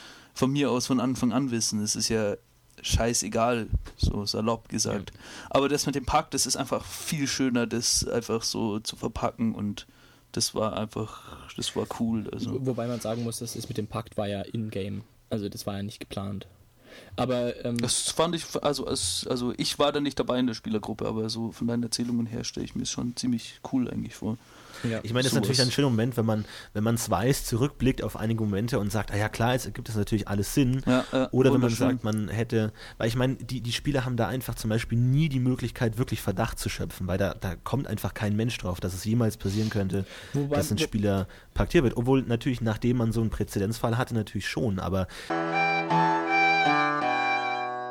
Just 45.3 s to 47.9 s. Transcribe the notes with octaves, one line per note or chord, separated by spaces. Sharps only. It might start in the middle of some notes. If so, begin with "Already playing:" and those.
Already playing: E2 E3
G5
E2 E3 A5
G5
D3
B2 G5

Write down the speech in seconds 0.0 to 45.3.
von mir aus von Anfang an wissen. Es ist ja scheißegal, so salopp gesagt. Ja. Aber das mit dem Pack, das ist einfach viel schöner, das einfach so zu verpacken und das war einfach, das war cool. Also. Wobei man sagen muss, das ist mit dem Pakt war ja in-game. Also das war ja nicht geplant. Aber ähm, das fand ich, also, also ich war da nicht dabei in der Spielergruppe, aber so von deinen Erzählungen her stelle ich mir es schon ziemlich cool eigentlich vor. Ja, ich meine, das ist natürlich ein schöner Moment, wenn man, wenn man es weiß, zurückblickt auf einige Momente und sagt, ah ja klar, jetzt ergibt das natürlich alles Sinn. Ja, äh, Oder wenn man sagt, man hätte, weil ich meine, die, die Spieler haben da einfach zum Beispiel nie die Möglichkeit, wirklich Verdacht zu schöpfen, weil da, da kommt einfach kein Mensch drauf, dass es jemals passieren könnte, Wobei, dass ein Spieler paktiert wird. Obwohl natürlich, nachdem man so einen Präzedenzfall hatte, natürlich schon, aber